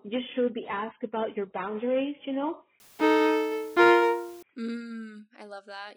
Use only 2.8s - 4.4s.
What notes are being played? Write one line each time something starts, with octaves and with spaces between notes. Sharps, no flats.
D#4 A4
F4 A#4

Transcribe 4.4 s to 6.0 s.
Mm, I love that.